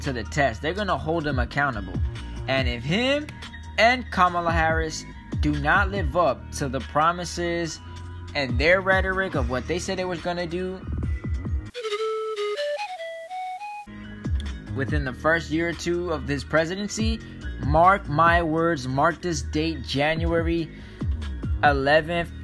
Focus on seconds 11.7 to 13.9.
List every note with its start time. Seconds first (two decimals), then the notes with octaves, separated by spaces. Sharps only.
11.75 B4
11.83 A4
11.90 G#4
11.98 A4
12.36 G#4
12.56 D5
12.78 G#5
12.88 F#5
12.98 E5
13.29 F#5
13.59 G#5